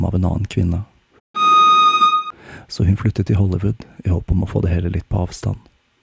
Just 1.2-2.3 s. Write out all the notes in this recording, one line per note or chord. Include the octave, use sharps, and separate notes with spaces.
D#6